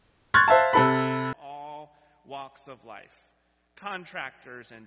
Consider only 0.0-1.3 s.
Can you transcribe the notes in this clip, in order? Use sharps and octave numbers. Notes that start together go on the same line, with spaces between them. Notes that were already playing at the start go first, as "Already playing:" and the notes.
C6 C#6 F6 F#6 G#6 A6
C5 E5 F5 A5
C3 A4 B5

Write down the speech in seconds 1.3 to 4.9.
all walks of life, contractors and